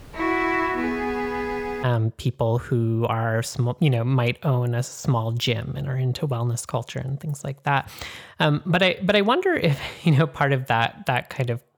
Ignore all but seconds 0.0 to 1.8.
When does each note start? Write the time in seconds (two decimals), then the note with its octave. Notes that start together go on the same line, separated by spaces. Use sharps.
0.14 E4 F#4
0.76 B3 G#4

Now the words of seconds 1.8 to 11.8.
um, people who are small, you know, might own a small gym and are into wellness culture and things like that. Um, but I, but I wonder if you know part of that that kind of